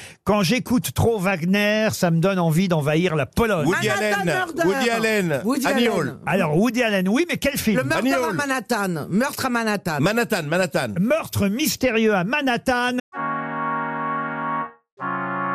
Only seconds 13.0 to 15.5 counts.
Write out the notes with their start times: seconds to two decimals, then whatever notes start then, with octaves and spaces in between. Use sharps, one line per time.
13.13 D#3 A#3 C#4 F#4
14.99 C3 F#3 C#4 F4